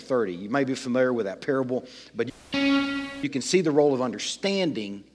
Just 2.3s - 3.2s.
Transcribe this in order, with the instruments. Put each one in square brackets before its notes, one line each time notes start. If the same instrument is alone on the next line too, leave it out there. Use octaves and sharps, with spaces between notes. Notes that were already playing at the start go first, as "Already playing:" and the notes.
[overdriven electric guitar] C#4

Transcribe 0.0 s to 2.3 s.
30. You may be familiar with that parable, but